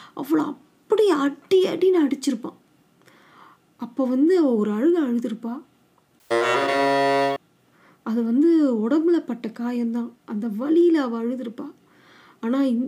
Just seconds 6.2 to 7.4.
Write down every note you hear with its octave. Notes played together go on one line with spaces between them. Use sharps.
A#2
B2
C#3
C#3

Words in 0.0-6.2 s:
அவளை அப்படி அடி அடின்னு அடிச்சிருப்பான். அப்போ வந்து அவள் ஒரு அழுக அழுதுருப்பா.